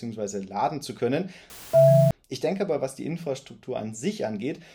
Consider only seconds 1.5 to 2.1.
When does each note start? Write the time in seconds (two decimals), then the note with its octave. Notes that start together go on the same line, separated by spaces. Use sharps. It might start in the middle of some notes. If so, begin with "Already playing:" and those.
1.73 C#3 E5
1.88 E3